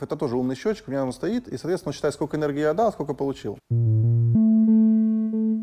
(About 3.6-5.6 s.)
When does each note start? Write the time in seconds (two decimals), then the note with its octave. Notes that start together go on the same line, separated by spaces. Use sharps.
3.70 A#2
3.86 A2
4.03 A#2
4.35 A3
4.68 A3
5.33 A3